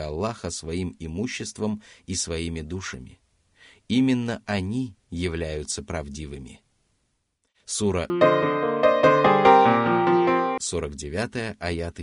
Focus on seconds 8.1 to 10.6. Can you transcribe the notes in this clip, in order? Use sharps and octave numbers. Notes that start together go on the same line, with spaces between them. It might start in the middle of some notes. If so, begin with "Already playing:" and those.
Already playing: F3
D3 C5 D#5
D3
A#3
D4 C5 D#5
D3 C5 D#5
G3 G#4 C5
C4 G4 A#4
A#2
F3
F3
C4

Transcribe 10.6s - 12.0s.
49, аяты